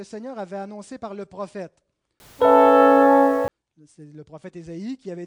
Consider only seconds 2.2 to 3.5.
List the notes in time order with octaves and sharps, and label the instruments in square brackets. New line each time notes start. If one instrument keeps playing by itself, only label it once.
[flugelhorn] C#4 [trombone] A4 [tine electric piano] B4 E5